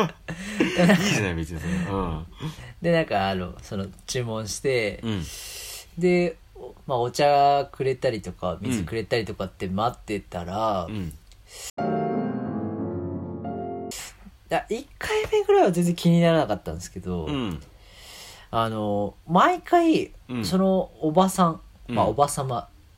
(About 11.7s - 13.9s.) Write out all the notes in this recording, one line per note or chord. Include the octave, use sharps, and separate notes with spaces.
C3 D#3 F#3 A3 C4 F5
B2 G#3 C4
G#2 E3 A3
F#2 C#3 F3
A#2 F3 A3 C#4
C3 F3 A3 F5